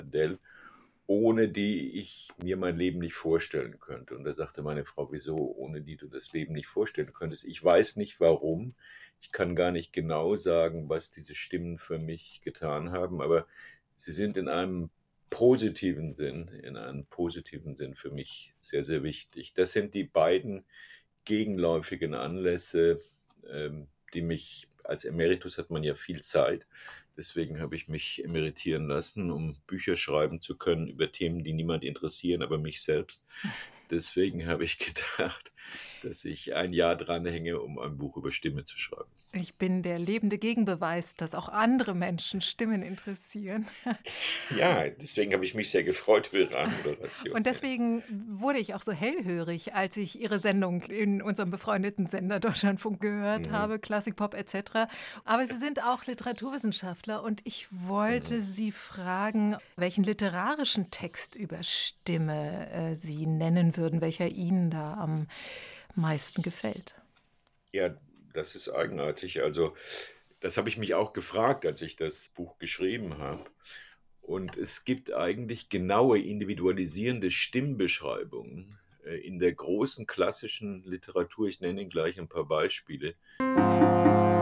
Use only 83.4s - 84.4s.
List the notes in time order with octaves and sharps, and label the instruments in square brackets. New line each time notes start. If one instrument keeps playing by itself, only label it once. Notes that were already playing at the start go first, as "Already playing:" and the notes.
Already playing: [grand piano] C4
[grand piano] G#2 [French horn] F3
[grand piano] G#2
G#2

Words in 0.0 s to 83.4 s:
Adele, ohne die ich mir mein Leben nicht vorstellen könnte. Und da sagte meine Frau, wieso, ohne die du das Leben nicht vorstellen könntest? Ich weiß nicht warum. Ich kann gar nicht genau sagen, was diese Stimmen für mich getan haben, aber sie sind in einem positiven Sinn, in einem positiven Sinn für mich sehr, sehr wichtig. Das sind die beiden gegenläufigen Anlässe, ähm, die mich als Emeritus hat man ja viel Zeit. Deswegen habe ich mich emeritieren lassen, um Bücher schreiben zu können über Themen, die niemand interessieren, aber mich selbst. Deswegen habe ich gedacht, dass ich ein Jahr dranhänge, um ein Buch über Stimme zu schreiben. Ich bin der lebende Gegenbeweis, dass auch andere Menschen Stimmen interessieren. Ja, deswegen habe ich mich sehr gefreut über Ihre Anmoderation. Und deswegen wurde ich auch so hellhörig, als ich Ihre Sendung in unserem befreundeten Sender Deutschlandfunk gehört mhm. habe, Klassikpop etc. Aber Sie sind auch Literaturwissenschaftler und ich wollte mhm. Sie fragen, welchen literarischen Text über Stimme äh, Sie nennen würden, welcher Ihnen da am meisten gefällt. Ja, das ist eigenartig. Also, das habe ich mich auch gefragt, als ich das Buch geschrieben habe. Und es gibt eigentlich genaue, individualisierende Stimmbeschreibungen äh, in der großen klassischen Literatur. Ich nenne Ihnen gleich ein paar Beispiele.